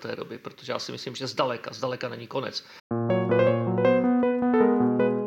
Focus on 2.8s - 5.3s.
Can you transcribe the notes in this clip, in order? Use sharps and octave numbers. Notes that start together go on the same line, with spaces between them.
A#2
F#3 C#5
A#2 B4
C5
A#2 C#5
F#3
B4
B3 C5
B3
B3 B4
B3
A4
G#3 A#4
B2
G#3 B4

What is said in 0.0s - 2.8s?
té doby, protože já si myslím, že zdaleka, zdaleka není konec,